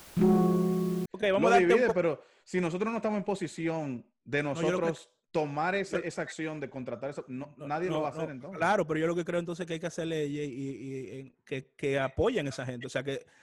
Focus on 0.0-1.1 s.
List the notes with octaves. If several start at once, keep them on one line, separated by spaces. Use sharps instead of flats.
F3 G#3 F#4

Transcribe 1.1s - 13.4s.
vamos a divide, pero si nosotros no estamos en posición de nosotros tomar esa, esa acción de contratar eso, nadie lo va a hacer entonces. Claro, pero yo lo que creo entonces que hay que hacer leyes y, que, que, apoyen a esa gente, o sea, que,